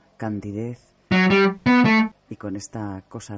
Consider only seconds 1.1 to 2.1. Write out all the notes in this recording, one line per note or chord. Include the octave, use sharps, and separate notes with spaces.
F#3
G3
B3
A3